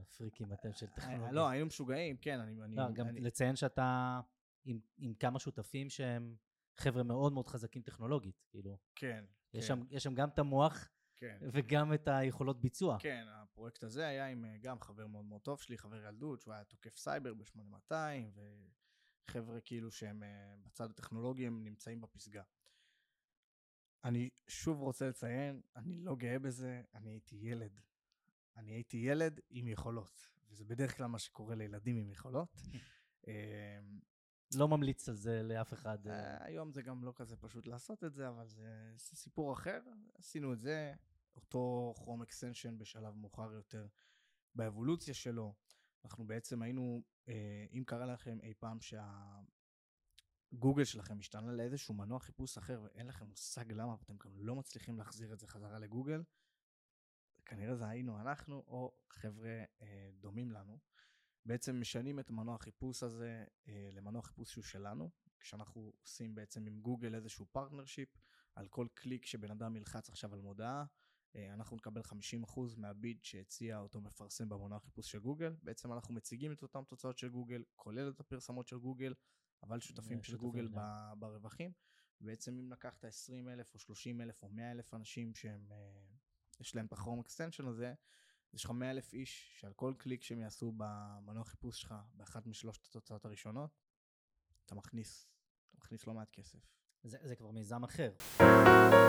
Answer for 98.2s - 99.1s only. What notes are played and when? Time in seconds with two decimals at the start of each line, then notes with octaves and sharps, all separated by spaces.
98.40 A2 F#3 C4 A#4 C#5
98.65 F#4 A#4
98.92 A#4 C#5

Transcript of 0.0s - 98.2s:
פריקים אתם של טכנולוגיה. לא, היינו משוגעים, כן, אני... אני לא, גם אני... לציין שאתה עם, עם כמה שותפים שהם חבר'ה מאוד מאוד חזקים טכנולוגית, כאילו. כן. יש, כן. שם, יש שם גם את המוח כן. וגם את היכולות ביצוע. כן, הפרויקט הזה היה עם אה, גם חבר מאוד מאוד טוב שלי, חבר ילדות, שהוא היה תוקף סייבר ב-8200, וחבר'ה כאילו שהם אה, בצד הטכנולוגי, הם נמצאים בפסגה. אני שוב רוצה לציין, אני לא גאה בזה, אני הייתי ילד. אני הייתי ילד עם יכולות, וזה בדרך כלל מה שקורה לילדים עם יכולות. לא ממליץ על זה לאף אחד. אה, היום זה גם לא כזה פשוט לעשות את זה, אבל זה, סיפור אחר. עשינו את זה, אותו כרום אקסנשן בשלב מאוחר יותר באבולוציה שלו. אנחנו בעצם היינו, אה, אם קרה לכם אי פעם שהגוגל שלכם השתנה לאיזשהו מנוע חיפוש אחר ואין לכם מושג למה ואתם גם לא מצליחים להחזיר את זה חזרה לגוגל, כנראה זה היינו אנחנו או חבר'ה אה, דומים לנו. בעצם משנים את מנוע החיפוש הזה אה, למנוע חיפוש שהוא שלנו, כשאנחנו עושים בעצם עם גוגל איזשהו partnership, על כל קליק שבן אדם ילחץ עכשיו על מודעה, אה, אנחנו נקבל 50% מה bid שהציע אותו מפרסם במנוע החיפוש של גוגל, בעצם אנחנו מציגים את אותן תוצאות של גוגל, כולל את הפרסומות של גוגל, אבל שותפים של גוגל ב, ברווחים, בעצם אם לקחת 20 אלף או 30 אלף או 100 אלף אנשים שהם, אה, יש להם את ה Chrome extension הזה, יש לך 100 אלף איש שעל כל קליק שהם יעשו במנוע חיפוש שלך באחת משלושת התוצאות הראשונות, אתה מכניס, אתה מכניס לא מעט כסף. זה, זה כבר מיזם אחר.